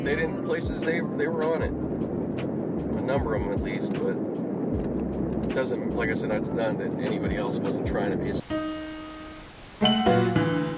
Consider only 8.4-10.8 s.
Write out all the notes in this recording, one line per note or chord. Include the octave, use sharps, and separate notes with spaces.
D#4
G#3 A3 F#5 F#7
A#2 F#3 F4 F#4 B4
D2 E3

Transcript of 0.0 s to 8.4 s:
they didn't places they they were on it, a number of them at least, but it doesn't like I said that's not that anybody else wasn't trying to be. It's